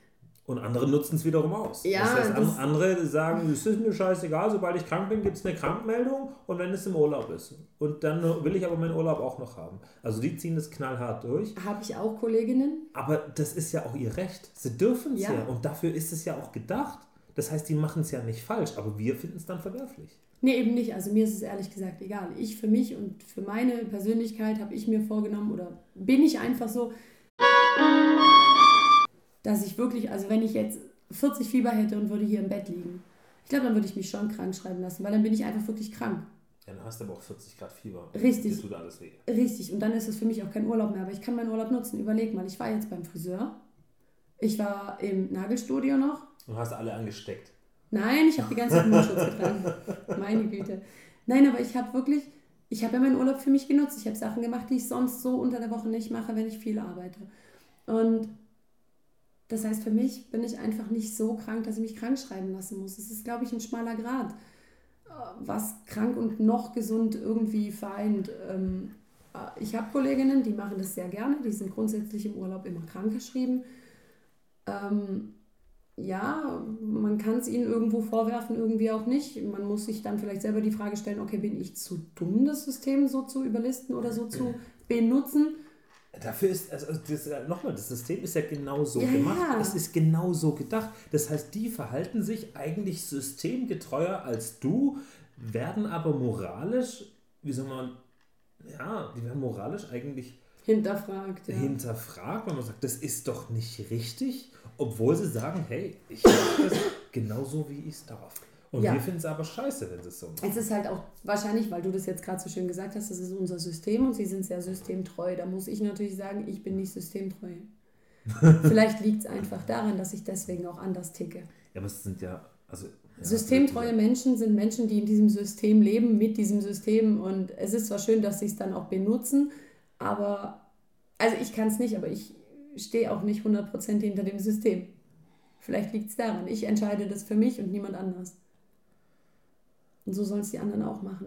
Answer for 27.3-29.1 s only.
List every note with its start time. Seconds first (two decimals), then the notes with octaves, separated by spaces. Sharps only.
27.40 B4 C#5
27.79 C#4 D#4
28.19 C#6
28.58 D6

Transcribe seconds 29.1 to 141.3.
dass ich wirklich, also wenn ich jetzt 40 Fieber hätte und würde hier im Bett liegen, ich glaube, dann würde ich mich schon krank schreiben lassen, weil dann bin ich einfach wirklich krank. Ja, dann hast du aber auch 40 Grad Fieber. Richtig. tut alles weh. Richtig. Und dann ist es für mich auch kein Urlaub mehr. Aber ich kann meinen Urlaub nutzen. Überleg mal, ich war jetzt beim Friseur. Ich war im Nagelstudio noch. Und hast alle angesteckt. Nein, ich habe die ganze Zeit Mundschutz getragen. Meine Güte. Nein, aber ich habe wirklich, ich habe ja meinen Urlaub für mich genutzt. Ich habe Sachen gemacht, die ich sonst so unter der Woche nicht mache, wenn ich viel arbeite. Und das heißt, für mich bin ich einfach nicht so krank, dass ich mich krank schreiben lassen muss. Es ist, glaube ich, ein schmaler Grad, was krank und noch gesund irgendwie vereint. Ähm, ich habe Kolleginnen, die machen das sehr gerne, die sind grundsätzlich im Urlaub immer krankgeschrieben. Ähm, ja, man kann es ihnen irgendwo vorwerfen, irgendwie auch nicht. Man muss sich dann vielleicht selber die Frage stellen, okay, bin ich zu dumm, das System so zu überlisten oder so zu benutzen? Dafür ist, also nochmal, das System ist ja genau so ja, gemacht. Ja. Es ist genau so gedacht. Das heißt, die verhalten sich eigentlich systemgetreuer als du, werden aber moralisch, wie soll man, ja, die werden moralisch eigentlich hinterfragt. Ja. Hinterfragt, wenn man sagt, das ist doch nicht richtig, obwohl sie sagen, hey, ich mache das genauso, wie ich es darf. Und ja. wir finden es aber scheiße, wenn es so macht. Es ist halt auch wahrscheinlich, weil du das jetzt gerade so schön gesagt hast, das ist unser System und sie sind sehr systemtreu. Da muss ich natürlich sagen, ich bin nicht systemtreu. Vielleicht liegt es einfach daran, dass ich deswegen auch anders ticke. Ja, aber es sind ja, also ja, Systemtreue Menschen sind Menschen, die in diesem System leben, mit diesem System. Und es ist zwar schön, dass sie es dann auch benutzen, aber, also ich kann es nicht, aber ich stehe auch nicht 100% hinter dem System. Vielleicht liegt es daran. Ich entscheide das für mich und niemand anders. Und so sollen es die anderen auch machen.